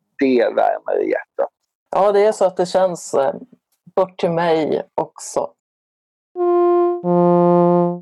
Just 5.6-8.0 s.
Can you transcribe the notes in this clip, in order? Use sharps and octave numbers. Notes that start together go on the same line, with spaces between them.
F4
F3